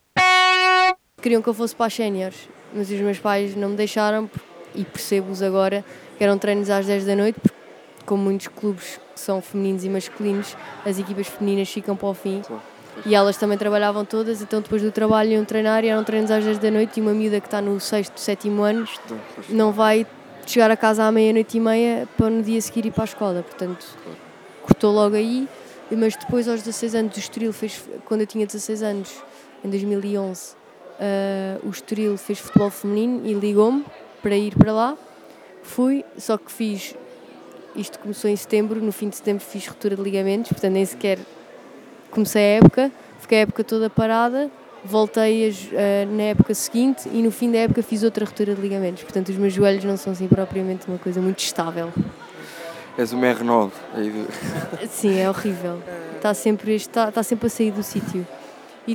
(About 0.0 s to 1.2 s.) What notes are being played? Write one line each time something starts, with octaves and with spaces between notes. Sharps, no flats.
F#4